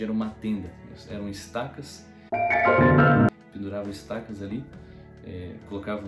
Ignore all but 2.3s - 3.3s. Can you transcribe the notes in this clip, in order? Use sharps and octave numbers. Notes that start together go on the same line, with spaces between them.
F5 D7
F5 G#5 A6 B6 C#7
C5 D#5 C6 F6
F1 E2 D3 F#3 A6
B4 F5 E6 F6 G6
G#2 B2 A#3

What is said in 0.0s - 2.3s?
era uma tenda, eram estacas,